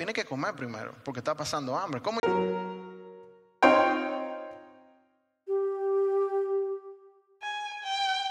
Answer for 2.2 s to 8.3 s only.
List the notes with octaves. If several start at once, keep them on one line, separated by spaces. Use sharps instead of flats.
F#3 A#4
C4 D#4 F4 C#5 G5
G4
G#5
G5